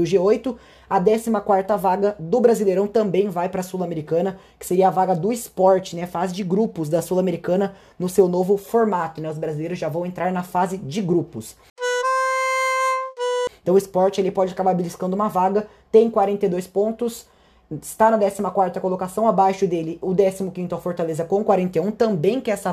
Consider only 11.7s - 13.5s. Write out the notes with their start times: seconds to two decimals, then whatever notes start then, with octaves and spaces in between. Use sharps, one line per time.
11.81 B4
12.03 C5
13.19 B4